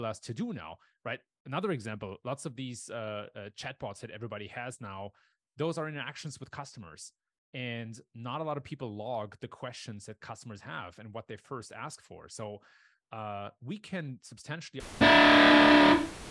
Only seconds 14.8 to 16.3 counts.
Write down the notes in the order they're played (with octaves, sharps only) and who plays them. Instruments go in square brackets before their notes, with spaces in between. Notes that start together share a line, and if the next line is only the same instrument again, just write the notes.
[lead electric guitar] D4 E4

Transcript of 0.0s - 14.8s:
us to do now right? Another example lots of these uh, uh, chatbots that everybody has now those are interactions with customers. And not a lot of people log the questions that customers have and what they first ask for. So uh, we can substantially